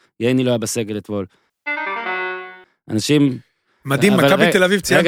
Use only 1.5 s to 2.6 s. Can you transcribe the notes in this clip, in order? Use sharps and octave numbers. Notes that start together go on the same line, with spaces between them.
D4
D#4
G3
A#3
F#3